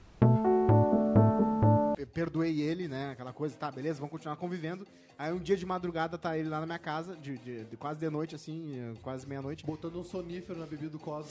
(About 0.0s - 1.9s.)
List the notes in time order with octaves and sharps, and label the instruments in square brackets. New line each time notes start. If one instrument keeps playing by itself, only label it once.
[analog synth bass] B2 [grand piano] A3
[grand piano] F#4
[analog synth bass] A2 [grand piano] D4
[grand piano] A3
[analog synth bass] A2 [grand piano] A3
[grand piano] A3
[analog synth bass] A2 [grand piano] D4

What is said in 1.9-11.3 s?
perdoei ele, né? Aquela coisa, tá, beleza, vamos continuar convivendo. Aí um dia de madrugada tá ele lá na minha casa, de, de- de quase de noite, assim, eh, quase meia-noite. Botando um sonífero na bebida do Cosmo.